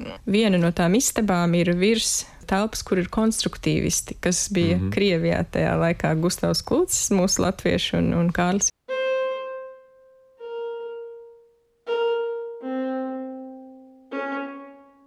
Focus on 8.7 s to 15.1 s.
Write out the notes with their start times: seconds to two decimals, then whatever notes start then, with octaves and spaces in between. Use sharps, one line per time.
8.89 C5
10.38 A#4
11.87 A#4
12.61 C4
14.11 C#4